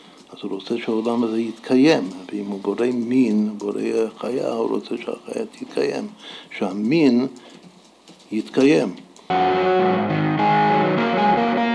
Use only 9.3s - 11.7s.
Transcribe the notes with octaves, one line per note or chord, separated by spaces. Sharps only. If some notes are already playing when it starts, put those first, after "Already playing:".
Already playing: F2 F#4
F#3
G#2
D#3
D#3 G#3 G#4
F#3
F#3 A#3 A#4
G#3 G#4
F2
A#3 A#4
A#3 A#4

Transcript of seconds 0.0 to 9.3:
אז הוא רוצה שהעולם הזה יתקיים, ואם הוא בורא מין, בורא חיה, הוא רוצה שהחיה תתקיים, שהמין יתקיים.